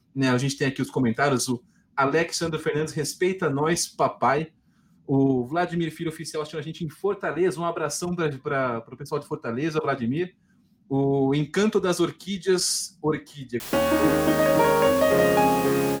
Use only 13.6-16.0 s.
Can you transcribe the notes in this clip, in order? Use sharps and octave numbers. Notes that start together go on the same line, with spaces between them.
D#2 C#4
D#4
D#3 G#3
C#4
D#2 D#4
D#5
C#5
D#3 G#3 A#4
C#5
F2 C#5
D#5
C#3 F3 G#3
D#5
F2 G#5
C#3 F3 G#3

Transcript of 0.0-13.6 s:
Né? A gente tem aqui os comentários. O Alexandre Fernandes respeita nós, papai. O Vladimir Filho Oficial achando a gente em Fortaleza. Um abração para o pessoal de Fortaleza, Vladimir. O Encanto das Orquídeas, Orquídea.